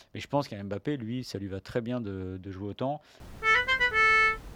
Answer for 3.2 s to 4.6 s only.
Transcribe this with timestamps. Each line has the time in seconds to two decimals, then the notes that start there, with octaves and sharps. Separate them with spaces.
3.44 A4
3.55 B4
3.68 C5
3.80 B4
3.93 A4